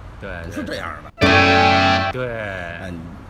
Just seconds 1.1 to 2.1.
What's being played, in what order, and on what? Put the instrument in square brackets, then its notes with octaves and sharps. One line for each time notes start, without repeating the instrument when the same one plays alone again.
[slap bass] F#2 C#4 [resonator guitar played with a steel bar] A2 A3 [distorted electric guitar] D5 G#5 [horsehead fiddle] E5 G5